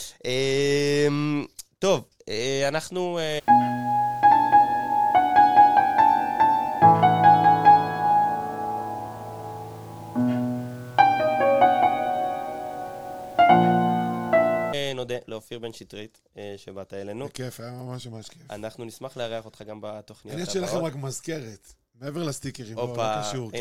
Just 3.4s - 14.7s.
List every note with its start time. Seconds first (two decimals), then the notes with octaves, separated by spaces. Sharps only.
3.48 B2 G#5
4.23 G#5
4.31 A5
4.52 G#5
5.15 F#5
5.36 G#5
5.56 G#5
5.77 G5
5.98 A5
6.40 A5
6.82 A2 E3 G#5
7.03 F#5
7.24 G#5
7.44 G#5
7.65 G#5
10.15 B2
10.99 G5
11.20 D#5
11.40 C#5
11.61 F#5
11.83 F#5
13.39 F5
13.49 A#2 F3 F#5
14.33 E5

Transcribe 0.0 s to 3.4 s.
אה, טוב, אנחנו